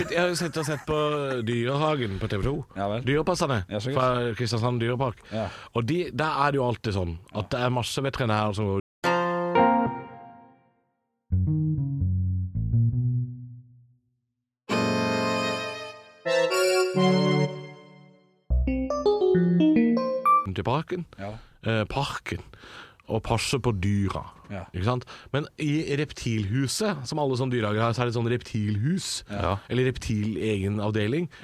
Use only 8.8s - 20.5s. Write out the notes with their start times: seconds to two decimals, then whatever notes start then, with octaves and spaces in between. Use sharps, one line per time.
9.04 F3 C5 A#5
9.55 A#3 C4 A#4
11.32 F#2
11.47 D#3
11.78 C#3
12.00 F#2
12.55 A1
12.73 A#2
12.92 B2
14.69 F#2 A#2 G#3 E4 G#4 A4 C5 D#5
16.25 E3 C5 E5 A5 A#5
16.50 F#4 C#5 F6 D7 E7
16.94 D3 F#3 C6
18.50 B1
18.67 C4
18.90 D5
19.06 G#4
19.21 F#4
19.35 F3
19.60 D#4
19.76 A#3
19.97 C5
20.26 D6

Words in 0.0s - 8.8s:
sett- jeg har jo sittet og sett på Dyrehagen på TV 2. Ja. Dyrepasserne Ja, fra Kristiansand dyrepark. Ja. Og de, der er det jo alltid sånn at det er masse veterinærer som går